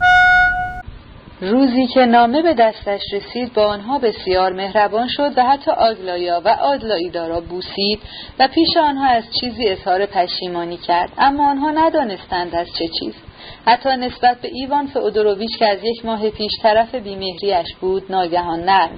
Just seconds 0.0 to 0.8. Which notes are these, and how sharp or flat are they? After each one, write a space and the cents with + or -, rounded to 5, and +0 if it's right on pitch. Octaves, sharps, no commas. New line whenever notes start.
F#5 -30